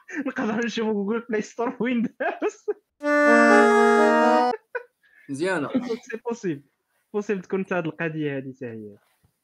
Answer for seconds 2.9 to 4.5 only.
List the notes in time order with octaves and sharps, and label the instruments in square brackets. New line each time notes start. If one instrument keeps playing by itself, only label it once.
[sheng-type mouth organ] D4
A#3
G#4
A#3
D#4
B3